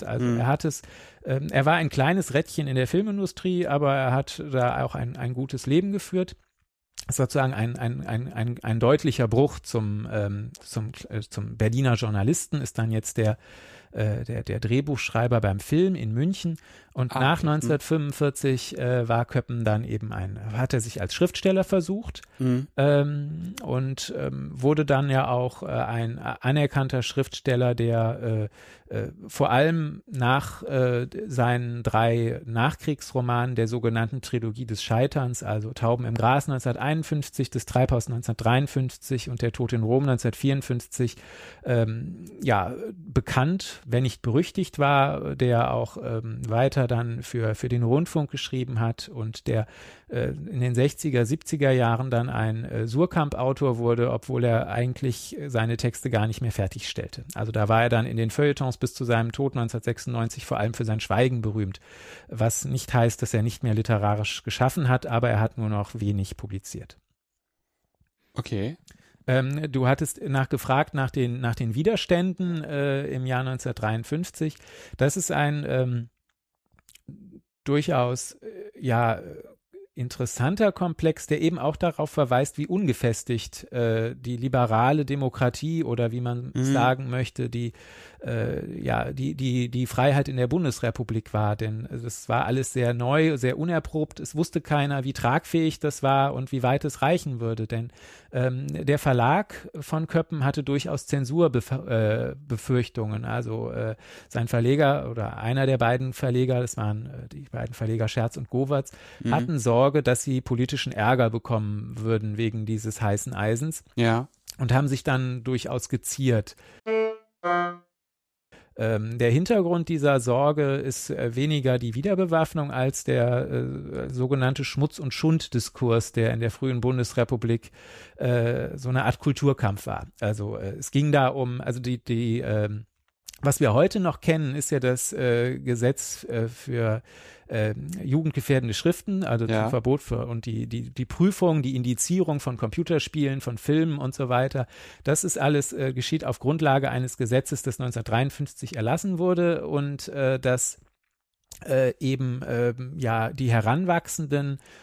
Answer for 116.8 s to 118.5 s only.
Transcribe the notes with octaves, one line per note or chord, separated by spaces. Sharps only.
A3
F3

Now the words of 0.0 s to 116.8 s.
Also mhm. er hat es, äh, er war ein kleines Rädchen in der Filmindustrie, aber er hat da auch ein, ein gutes Leben geführt sozusagen ein, ein, ein, ein, ein deutlicher Bruch zum, ähm, zum, äh, zum Berliner Journalisten ist dann jetzt der äh, der, der Drehbuchschreiber beim Film in München. Und ah, nach okay. 1945 hm. äh, war Köppen dann eben ein, hat er sich als Schriftsteller versucht mhm. ähm, und ähm, wurde dann ja auch äh, ein anerkannter Schriftsteller, der äh, äh, vor allem nach äh, seinen drei Nachkriegsromanen der sogenannten Trilogie des Scheiterns, also Tauben im Gras 1951, das Treibhaus 1953 und der Tod in Rom 1954, ähm, ja, bekannt wenn nicht berüchtigt war, der auch ähm, weiter dann für, für den Rundfunk geschrieben hat und der äh, in den 60er, 70er Jahren dann ein äh, Surkamp-Autor wurde, obwohl er eigentlich seine Texte gar nicht mehr fertigstellte. Also da war er dann in den Feuilletons bis zu seinem Tod 1996 vor allem für sein Schweigen berühmt, was nicht heißt, dass er nicht mehr literarisch geschaffen hat, aber er hat nur noch wenig publiziert. Okay. Ähm, du hattest nachgefragt nach den, nach den Widerständen äh, im Jahr 1953. Das ist ein ähm, durchaus, äh, ja, interessanter Komplex, der eben auch darauf verweist, wie ungefestigt äh, die liberale Demokratie oder wie man mhm. sagen möchte, die äh, ja die die die Freiheit in der Bundesrepublik war. Denn es war alles sehr neu, sehr unerprobt. Es wusste keiner, wie tragfähig das war und wie weit es reichen würde. Denn ähm, der Verlag von Köppen hatte durchaus Zensurbefürchtungen. Äh, also äh, sein Verleger oder einer der beiden Verleger, das waren äh, die beiden Verleger Scherz und Govatz, mhm. hatten Sorge Sorge, dass sie politischen Ärger bekommen würden wegen dieses heißen Eisens. Ja. Und haben sich dann durchaus geziert.